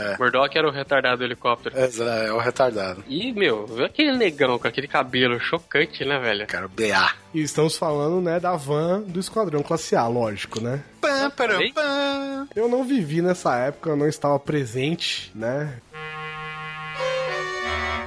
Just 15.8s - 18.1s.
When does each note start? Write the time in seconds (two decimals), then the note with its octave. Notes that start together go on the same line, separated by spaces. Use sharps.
15.92 D#3
16.95 C5 C#5
17.29 F#4 D5
17.64 D#2 E5 F#5